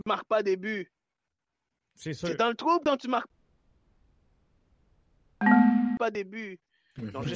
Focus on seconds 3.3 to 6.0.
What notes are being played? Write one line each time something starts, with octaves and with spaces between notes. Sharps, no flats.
G#3
B3
A3